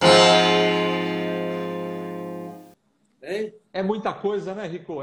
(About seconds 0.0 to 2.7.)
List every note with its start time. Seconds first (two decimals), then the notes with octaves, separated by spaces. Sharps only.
0.01 G#2 F3 C4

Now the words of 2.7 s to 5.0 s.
Hein? É muita coisa, né, Rico?